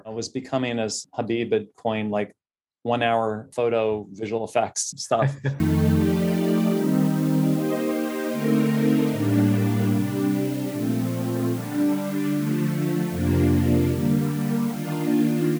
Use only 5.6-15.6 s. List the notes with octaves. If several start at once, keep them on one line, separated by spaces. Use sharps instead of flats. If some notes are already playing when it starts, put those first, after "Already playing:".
Already playing: F2 D#3 A3 D#4 A4
F3 A3 D#4 G4 D5
D#3 G3 C4 D#4
A#3 D#4 G4 C5 D#5
D3 A3 C4 D#4 A#4
A2 G3 A#3 D4
C3 G3 D4
A#2 F3 A3 C4
D3 G3 D4
D3 F3 A3
F2 C3 F3 A#3 D4
D3 G3 A#3
D#3 A#3 D4 F4